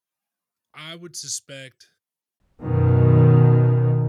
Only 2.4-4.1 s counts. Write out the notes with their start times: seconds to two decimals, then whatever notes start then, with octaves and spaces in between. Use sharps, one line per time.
2.61 F#2 B2 D#3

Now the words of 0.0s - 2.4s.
I would suspect,